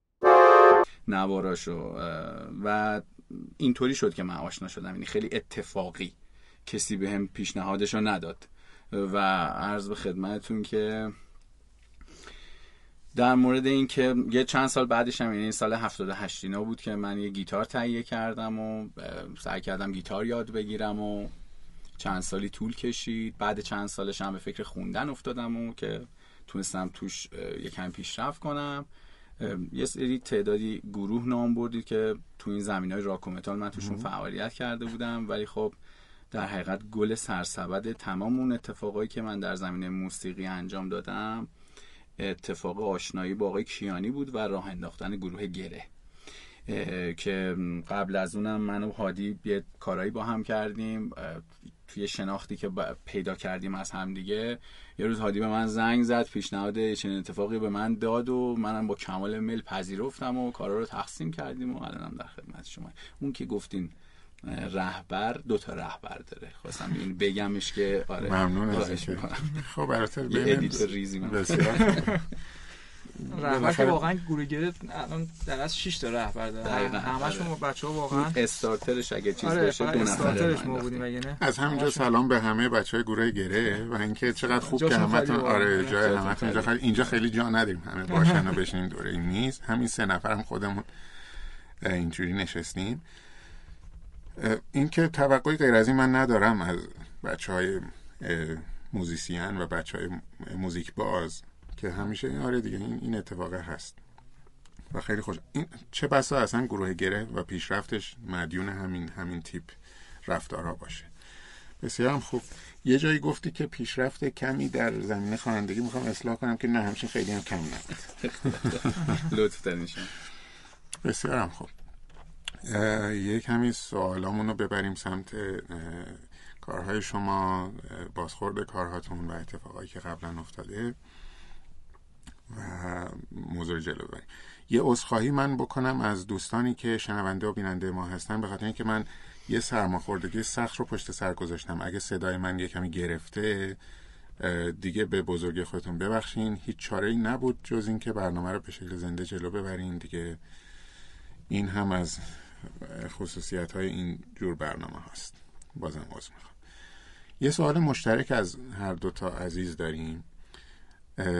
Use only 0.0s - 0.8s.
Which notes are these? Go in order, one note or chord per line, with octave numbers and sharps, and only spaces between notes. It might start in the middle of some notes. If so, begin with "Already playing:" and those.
F4 F#4 G#4 A4 C5 D5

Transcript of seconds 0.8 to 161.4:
نواراشو و اینطوری شد که من آشنا شدم. یعنی خیلی اتفاقی کسی به هم پیشنهادش رو نداد. و عرض به خدمتتون که در مورد اینکه یه چند سال بعدش هم یعنی سال 78 اینا بود که من یه گیتار تهیه کردم و سعی کردم گیتار یاد بگیرم و چند سالی طول کشید. بعد چند سالش هم به فکر خوندن افتادم و که تونستم توش یکم پیشرفت کنم. یه سری تعدادی گروه نام بردید که تو این زمین های راکومتال من توشون فعالیت کرده بودم ولی خب در حقیقت گل سرسبد تمام اون اتفاقایی که من در زمینه موسیقی انجام دادم اتفاق آشنایی با آقای کیانی بود و راه انداختن گروه گره. که قبل از اونم من و هادی یه کارایی با هم کردیم توی شناختی که پیدا کردیم از همدیگه یه روز هادی به من زنگ زد پیشنهاد چنین اتفاقی به من داد و منم با کمال میل پذیرفتم و کارا رو تقسیم کردیم و الانم در خدمت شما. اون که گفتین رهبر دو تا رهبر داره. خواستم این بگمش که آره ممنون از خب براتر بین ریزی رهبر که واقعا گروه گرفت الان در از 6 تا رهبر داره. همشون آره. بچه‌ها واقعا استارترش اگه چیز آره بشه دو استارترش ما بودیم اگه از همینجا سلام به همه بچهای گروه گره و اینکه چقدر خوب که همتون آره جای همتون اینجا خیلی اینجا خیلی جا نداریم. همه باشن و بشینیم دوره این نیست. همین سه نفرم خودمون اینجوری نشستیم. اینکه توقعی غیر از این من ندارم از بچه های موزیسین و بچه های موزیک باز. که همیشه آره دیگه این, این اتفاق هست. و خیلی خوش این چه بسا اصلا گروه گره و پیشرفتش مدیون همین همین تیپ رفتارها باشه. بسیار هم خوب. یه جایی گفتی که پیشرفت کمی در زمینه خوانندگی. می‌خوام اصلاح کنم که نه همچین خیلی هم کم نبود. لطف بسیار هم خوب. یه کمی سوالامون رو ببریم سمت کارهای شما بازخورد کارهاتون و اتفاقایی که قبلا افتاده. و موضوع جلو ببریم یه عذرخواهی من بکنم از دوستانی که شنونده و بیننده ما هستن به خاطر اینکه من یه سرماخوردگی سخت رو پشت سر گذاشتم. اگه صدای من یه کمی گرفته دیگه به بزرگی خودتون ببخشین. هیچ چاره ای نبود جز اینکه برنامه رو به شکل زنده جلو ببرین. دیگه این هم از خصوصیت های این جور برنامه هست بازم باز می‌خوام. یه سوال مشترک از هر دوتا عزیز داریم.